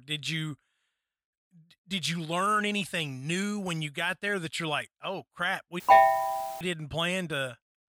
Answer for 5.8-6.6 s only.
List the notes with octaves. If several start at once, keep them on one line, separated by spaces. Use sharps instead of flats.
E5 G5 B5